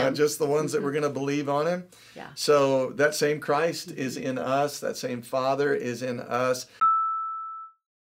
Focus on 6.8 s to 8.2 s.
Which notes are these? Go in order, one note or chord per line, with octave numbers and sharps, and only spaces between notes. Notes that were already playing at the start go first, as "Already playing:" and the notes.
E6